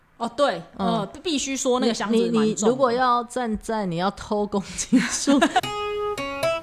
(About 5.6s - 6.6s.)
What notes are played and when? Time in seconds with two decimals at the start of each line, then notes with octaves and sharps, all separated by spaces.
5.63 G#4
6.18 C#4
6.43 E4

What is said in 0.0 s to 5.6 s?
哦，对，呃，必须说那个箱子你你如果要站在你要偷公斤数，